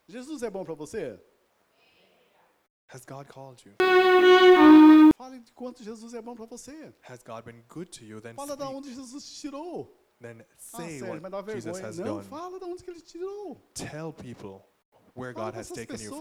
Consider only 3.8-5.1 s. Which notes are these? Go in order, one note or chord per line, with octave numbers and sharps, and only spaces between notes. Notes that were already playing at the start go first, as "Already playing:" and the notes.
Already playing: F#4
F#4
D#4